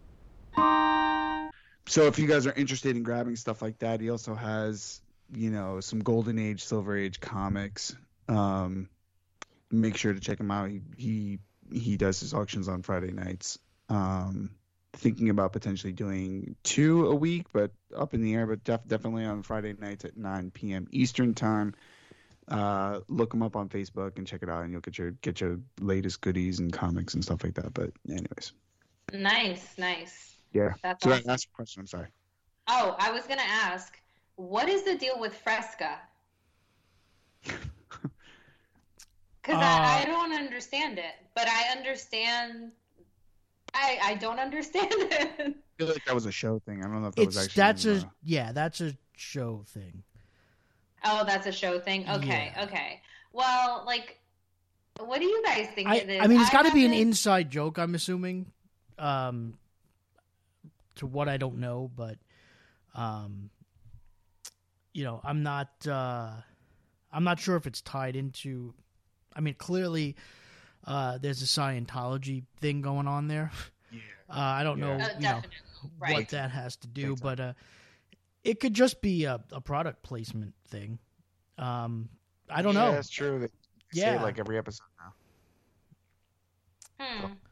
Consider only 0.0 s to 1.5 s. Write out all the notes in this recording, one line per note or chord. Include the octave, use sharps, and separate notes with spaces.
D#4 G5 A#5 C6 D6